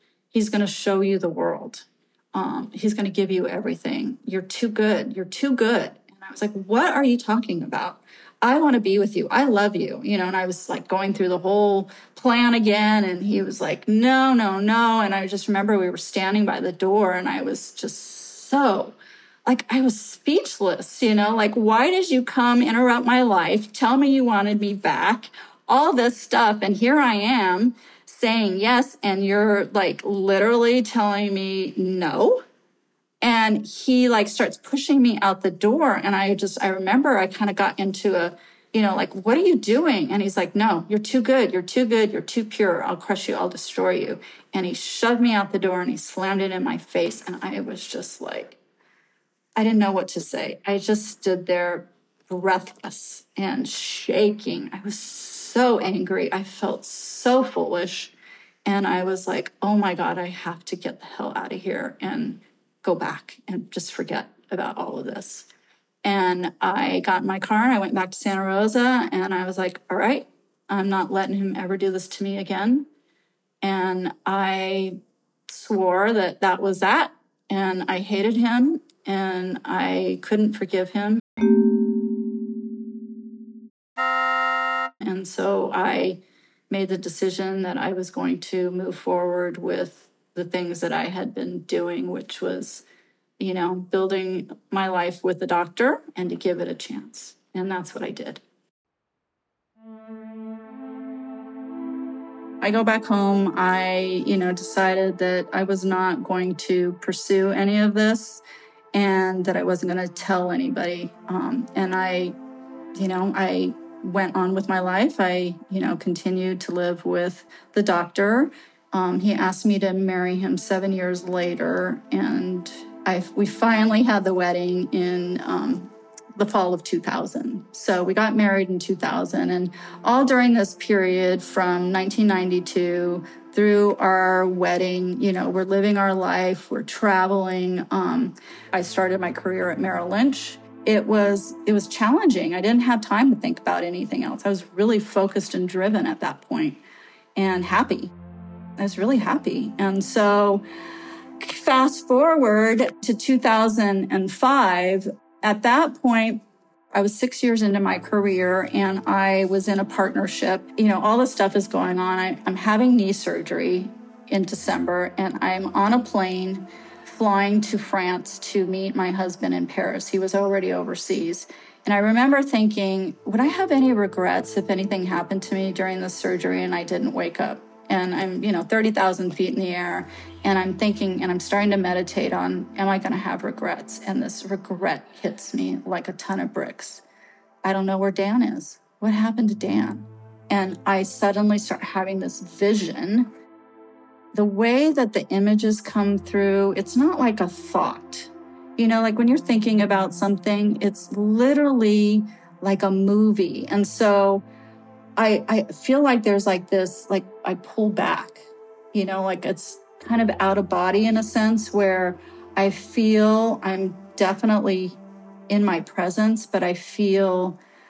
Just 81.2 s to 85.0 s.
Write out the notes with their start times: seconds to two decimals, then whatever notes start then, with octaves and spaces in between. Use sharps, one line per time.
81.37 A3 A#3 C4 G4
83.98 C4 F5 A#5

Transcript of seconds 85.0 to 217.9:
And so I made the decision that I was going to move forward with the things that I had been doing, which was, you know, building my life with the doctor and to give it a chance. And that's what I did. I go back home. I, you know, decided that I was not going to pursue any of this and that I wasn't going to tell anybody. Um, and I you know, I went on with my life. I, you know, continued to live with the doctor. Um, he asked me to marry him seven years later, and I we finally had the wedding in um, the fall of 2000. So we got married in 2000, and all during this period from 1992 through our wedding, you know, we're living our life, we're traveling. Um, I started my career at Merrill Lynch it was it was challenging. I didn't have time to think about anything else. I was really focused and driven at that point and happy. I was really happy. And so fast forward to 2005, at that point I was 6 years into my career and I was in a partnership. You know, all this stuff is going on. I, I'm having knee surgery in December, and I'm on a plane flying to France to meet my husband in Paris. He was already overseas. And I remember thinking, would I have any regrets if anything happened to me during the surgery and I didn't wake up? And I'm, you know, 30,000 feet in the air. And I'm thinking, and I'm starting to meditate on, am I going to have regrets? And this regret hits me like a ton of bricks. I don't know where Dan is. What happened to Dan? And I suddenly start having this vision. The way that the images come through, it's not like a thought you know, like when you're thinking about something, it's literally like a movie. And so I, I feel like there's like this, like I pull back, you know, like it's kind of out of body in a sense where I feel I'm definitely in my presence, but I feel